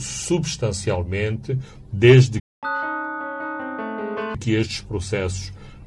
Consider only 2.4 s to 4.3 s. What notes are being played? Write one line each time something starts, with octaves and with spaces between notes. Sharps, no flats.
C#4 A5 D#6 F#6
D#4
C#4
D#4 A5 D#6 F#6
C4
A3
G#3
A3 C6 F#6 A6 D#7 F#7